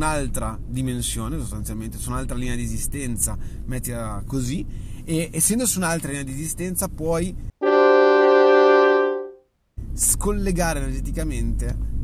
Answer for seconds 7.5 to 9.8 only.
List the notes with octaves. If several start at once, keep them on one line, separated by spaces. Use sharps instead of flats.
D4 F#4 G4 C5